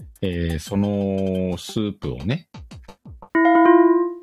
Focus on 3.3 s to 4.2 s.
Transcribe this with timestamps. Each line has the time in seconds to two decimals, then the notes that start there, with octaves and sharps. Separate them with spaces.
3.35 E4
3.45 F5
3.55 E4
3.66 F4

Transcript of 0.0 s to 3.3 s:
えー、そのスープをね、